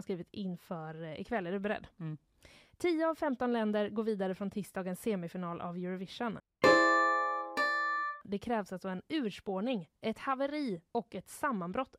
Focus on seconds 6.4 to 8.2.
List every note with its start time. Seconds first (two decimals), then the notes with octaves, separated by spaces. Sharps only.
6.64 E4 G#4 C5 D5
7.57 D5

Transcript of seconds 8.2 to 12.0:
Det krävs alltså en urspårning, ett haveri och ett sammanbrott